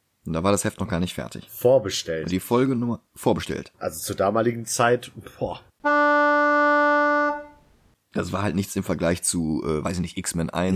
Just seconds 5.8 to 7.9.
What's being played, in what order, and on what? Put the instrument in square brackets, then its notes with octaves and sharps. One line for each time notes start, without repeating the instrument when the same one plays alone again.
[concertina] D4